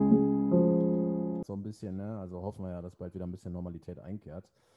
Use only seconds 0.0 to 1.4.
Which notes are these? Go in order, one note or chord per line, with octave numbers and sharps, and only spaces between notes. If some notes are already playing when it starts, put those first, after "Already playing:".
Already playing: C#2 C#3 G#4
C#2
F3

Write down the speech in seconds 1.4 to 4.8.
so ein bisschen. Ne? Also hoffen wir ja, dass bald wieder ein bisschen Normalität einkehrt.